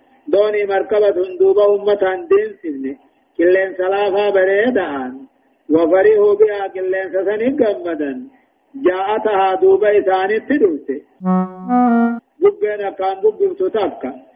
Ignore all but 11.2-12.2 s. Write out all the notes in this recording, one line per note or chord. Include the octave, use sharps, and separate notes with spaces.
F#3
B3
A#3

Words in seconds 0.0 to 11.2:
دوني مركبة هندوبة أمة دين سبني كلين سلافا بريدان. وفرحوا بها كلين سسنين كمدا جاءتها دوبة إساني تدوسي